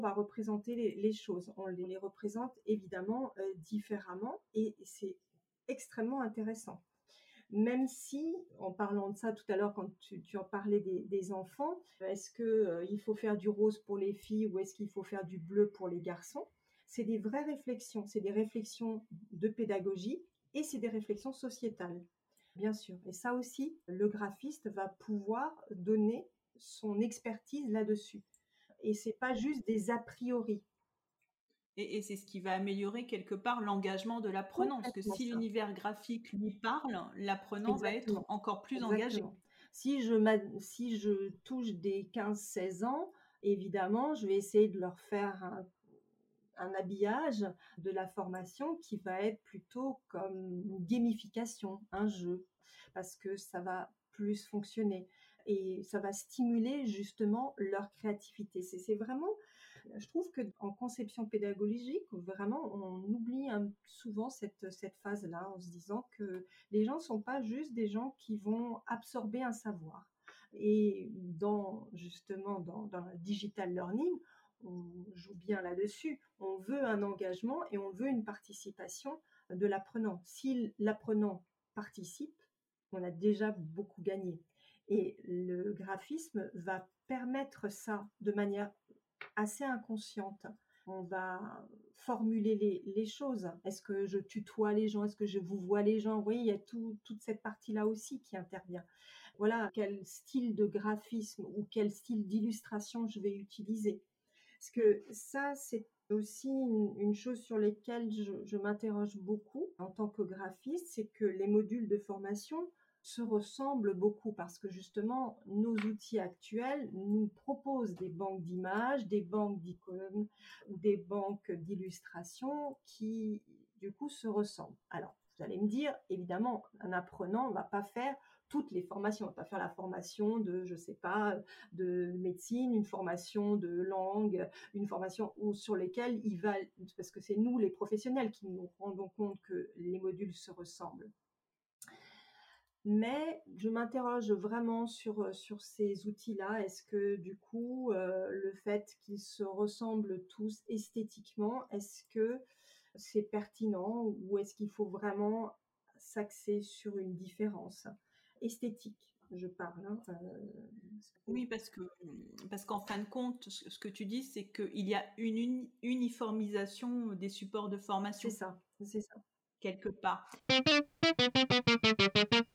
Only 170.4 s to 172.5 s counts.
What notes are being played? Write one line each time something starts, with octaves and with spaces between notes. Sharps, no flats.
C4
D#4
D4
E4
B3
C4
B3
A#3
A3
G3
G#3
A#3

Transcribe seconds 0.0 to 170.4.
on va représenter les, choses On les, représente évidemment euh, différemment et c'est extrêmement intéressant. Même si, en parlant de ça tout à l'heure, quand tu, en parlais des, enfants, est-ce qu'il euh, faut faire du rose pour les filles ou est-ce qu'il faut faire du bleu pour les garçons? C'est des vraies réflexions, c'est des réflexions de pédagogie et c'est des réflexions sociétales, bien sûr. Et ça aussi, le graphiste va pouvoir donner son expertise là-dessus. Et c'est pas juste des a priori. Et, c'est ce qui va améliorer quelque part l'engagement de l'apprenant. Parce que si l'univers graphique lui parle, l'apprenant va être encore plus engagé. Si je, si je touche des 15-16 ans, évidemment, je vais essayer de leur faire un, un, habillage de la formation qui va être plutôt comme une gamification, un jeu, parce que ça va plus fonctionner et ça va stimuler justement leur créativité. C'est vraiment, je trouve que en conception pédagogique, vraiment, on oublie souvent cette, phase-là en se disant que les gens sont pas juste des gens qui vont absorber un savoir. Et justement dans, dans le digital learning, on joue bien là-dessus. On veut un engagement et on veut une participation de l'apprenant. Si l'apprenant participe, on a déjà beaucoup gagné. Et le graphisme va permettre ça de manière assez inconsciente. On va formuler les, choses. Est-ce que je tutoie les gens? Est-ce que je vous vois les gens? Vous voyez, il y a toute cette partie-là aussi qui intervient. Voilà, quel style de graphisme ou quel style d'illustration je vais utiliser. Parce que ça, c'est aussi une, chose sur laquelle je, je m'interroge beaucoup en tant que graphiste, c'est que les modules de formation se ressemblent beaucoup parce que justement, nos outils actuels nous proposent des banques d'images, des banques d'icônes ou des banques d'illustrations qui, du coup, se ressemblent. Alors, vous allez me dire, évidemment, un apprenant ne va pas faire toutes les formations. On va pas faire la formation de, je sais pas, de médecine, une formation de langue, une formation sur lesquelles il va, parce que c'est nous, les professionnels, qui nous rendons compte que les modules se ressemblent mais je m'interroge vraiment sur, euh, sur ces outils-là. Est-ce que du coup, euh, le fait qu'ils se ressemblent tous esthétiquement, est-ce que c'est pertinent ou est-ce qu'il faut vraiment s'axer sur une différence esthétique je parle. Hein, euh, oui, parce que parce qu'en fin de compte, ce que tu dis, c'est qu'il y a une uniformisation des supports de formation. C'est ça, c'est ça. Quelque part.